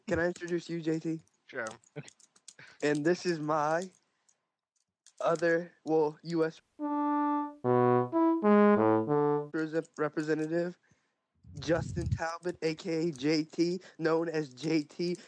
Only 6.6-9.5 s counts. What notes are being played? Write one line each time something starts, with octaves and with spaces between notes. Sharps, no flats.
D4
B2
E4
G#3
A2
D3